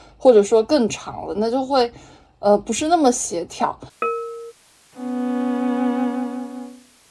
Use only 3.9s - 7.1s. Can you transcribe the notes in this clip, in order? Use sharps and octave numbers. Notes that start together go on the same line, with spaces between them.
A#4
B3 C#4